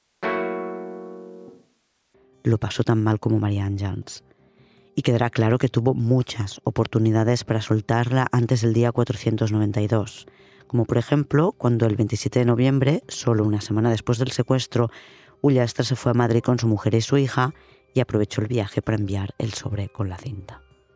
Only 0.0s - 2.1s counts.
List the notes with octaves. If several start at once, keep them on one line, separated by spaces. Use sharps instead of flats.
F#3 A3 A#3 E4 F#4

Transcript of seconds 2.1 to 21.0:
lo pasó tan mal como María Ángels. Y quedará claro que tuvo muchas oportunidades para soltarla antes del día 492, como por ejemplo cuando el 27 de noviembre, solo una semana después del secuestro, Ullastra se fue a Madrid con su mujer y su hija y aprovechó el viaje para enviar el sobre con la cinta.